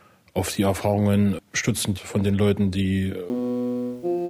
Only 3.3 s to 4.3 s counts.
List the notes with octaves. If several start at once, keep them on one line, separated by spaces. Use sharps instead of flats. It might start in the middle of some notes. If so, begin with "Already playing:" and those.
Already playing: B2
F3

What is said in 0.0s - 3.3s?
auf die Erfahrungen stützend von den Leuten, die